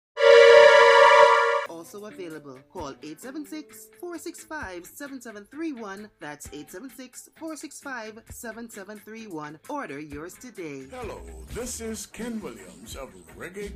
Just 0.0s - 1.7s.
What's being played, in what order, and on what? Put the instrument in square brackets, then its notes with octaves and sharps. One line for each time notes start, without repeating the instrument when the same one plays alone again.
[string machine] A#4 C#5 D5 B5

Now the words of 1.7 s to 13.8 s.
also available. Call 876 465 7731. That's 876 465 7731. Order yours today. Hello, this is Ken Williams of Reggae